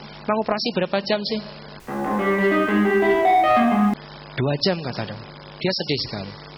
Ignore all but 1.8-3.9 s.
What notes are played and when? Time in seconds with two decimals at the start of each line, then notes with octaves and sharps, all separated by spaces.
1.88 C#2
2.06 G#2
2.19 G3
2.38 G3
2.51 D#4
2.68 G#3
2.85 G4
3.02 E4
3.25 F#5
3.44 D#5
3.56 A#3
3.72 G#3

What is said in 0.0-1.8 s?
Bang operasi berapa jam sih?